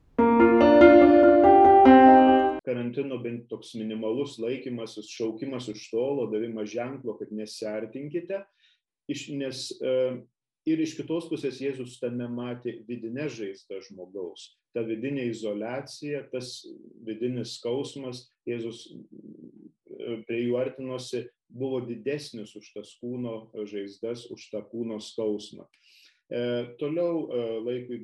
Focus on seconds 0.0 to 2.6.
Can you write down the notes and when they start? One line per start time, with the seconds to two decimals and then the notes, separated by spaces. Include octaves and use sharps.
0.18 A#3
0.40 F4
0.61 D4
0.81 F4
1.01 D4
1.23 F4
1.44 G4
1.65 G4
1.85 C4
2.06 D#4
2.27 G4